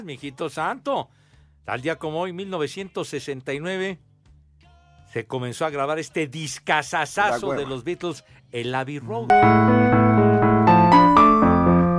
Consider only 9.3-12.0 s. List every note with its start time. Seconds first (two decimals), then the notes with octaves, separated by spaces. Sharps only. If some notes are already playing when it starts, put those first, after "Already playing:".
Already playing: G#3 F#5
9.42 A2
9.68 B3
9.92 A2
10.18 G#3
10.42 A2
10.67 F3 A5
10.92 D4 B5
11.16 A3 D6
11.42 F2
11.66 F3